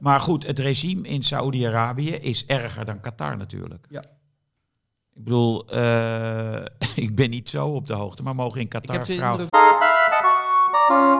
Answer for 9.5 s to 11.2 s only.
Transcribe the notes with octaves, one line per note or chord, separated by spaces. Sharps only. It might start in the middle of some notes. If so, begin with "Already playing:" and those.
D#4 G#4 A4 F5 A#5 C6
E5 F5 B5 F#6
D#5 F#5 A5
F#4 C#6
D5 A#5
C#4 F4